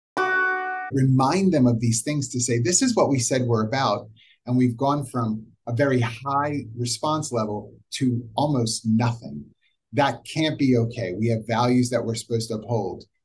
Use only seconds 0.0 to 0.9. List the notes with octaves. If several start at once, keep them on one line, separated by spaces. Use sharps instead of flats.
F#4 D6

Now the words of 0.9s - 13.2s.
Remind them of these things to say, this is what we said we're about. And we've gone from a very high response level to almost nothing. That can't be okay. We have values that we're supposed to uphold.